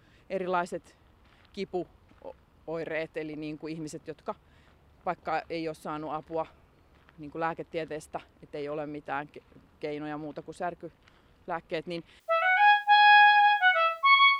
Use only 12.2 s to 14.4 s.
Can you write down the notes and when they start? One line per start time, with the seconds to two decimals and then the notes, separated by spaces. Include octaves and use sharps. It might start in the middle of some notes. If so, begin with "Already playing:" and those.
12.28 E5
12.42 F#5
12.57 G#5
12.87 G#5
13.60 F#5
13.74 E5
14.03 C#6
14.18 C#6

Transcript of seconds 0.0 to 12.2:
erilaiset kipuoireet, eli niin kuin ihmiset, jotka vaikka ei ole saanut apua niin kuin lääketieteestä, että ei ole mitään keinoja muuta kuin särkylääkkeet, niin